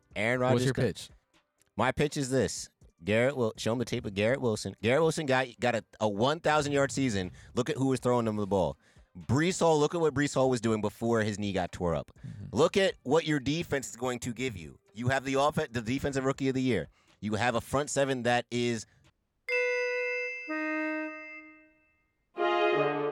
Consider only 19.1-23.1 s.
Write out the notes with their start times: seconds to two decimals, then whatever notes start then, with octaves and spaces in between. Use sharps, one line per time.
19.49 B4 C7 E7
20.48 D#4
22.39 F4 G#4 D#5
22.78 D3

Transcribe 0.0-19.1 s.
Aaron Rodgers. What's your go- pitch? My pitch is this: Garrett will show him the tape of Garrett Wilson. Garrett Wilson got got a, a 1,000 yard season. Look at who was throwing him the ball. Breece Hall. Look at what Breece Hall was doing before his knee got tore up. Mm-hmm. Look at what your defense is going to give you. You have the offense, the defensive rookie of the year. You have a front seven that is